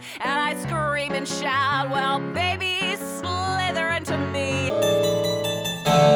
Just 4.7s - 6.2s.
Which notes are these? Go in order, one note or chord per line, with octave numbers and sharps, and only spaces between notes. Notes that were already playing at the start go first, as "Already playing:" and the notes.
Already playing: A2 G#3 D4
A5
B5
B5
A5
A5
D2 D3 A3 G#5